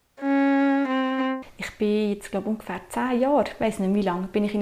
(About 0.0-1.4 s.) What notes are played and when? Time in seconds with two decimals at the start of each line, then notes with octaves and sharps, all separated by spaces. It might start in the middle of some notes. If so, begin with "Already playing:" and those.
0.21 C#4
0.88 C4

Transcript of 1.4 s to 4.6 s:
ich bin jetzt glaube ungefähr zehn Jahre, ich weiß nicht wie lange, bin ich in